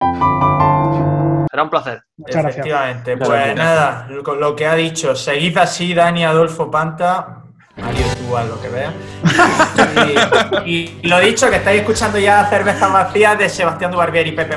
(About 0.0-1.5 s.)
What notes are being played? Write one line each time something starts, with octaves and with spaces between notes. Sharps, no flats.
F2 G5 B5
G1 B5 D6
G1 B5 D6
G1 A5 C6
E3
G1
E3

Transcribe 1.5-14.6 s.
Será un placer. Muchas gracias. Efectivamente. Muchas Pues gracias. nada, con lo que ha dicho, seguid así, Dani Adolfo Panta. Mario, tú haz lo que veas. Y, y lo dicho, que estáis escuchando ya Cervezas Vacías de Sebastián Dubarbier y Pepe